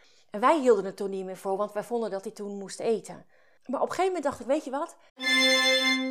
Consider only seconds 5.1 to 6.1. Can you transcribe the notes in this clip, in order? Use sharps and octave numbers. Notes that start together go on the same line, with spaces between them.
C4 A6 C7